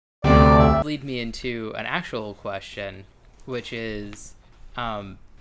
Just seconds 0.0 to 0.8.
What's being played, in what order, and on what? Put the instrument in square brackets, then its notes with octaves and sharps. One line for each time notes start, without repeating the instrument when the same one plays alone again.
[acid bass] D2 [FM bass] C3 [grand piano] A3 C4 G4 [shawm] D5
[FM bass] B1 [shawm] E5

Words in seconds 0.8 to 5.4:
lead me into an actual question which is um